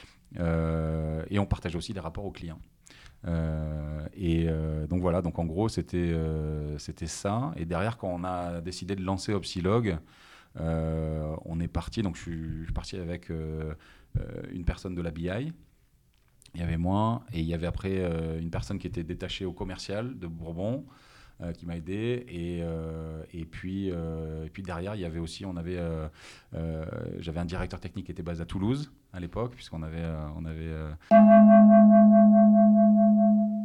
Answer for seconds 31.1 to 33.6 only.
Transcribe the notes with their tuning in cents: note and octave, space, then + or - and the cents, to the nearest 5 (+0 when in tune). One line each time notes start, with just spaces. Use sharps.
G#3 +15 E5 +35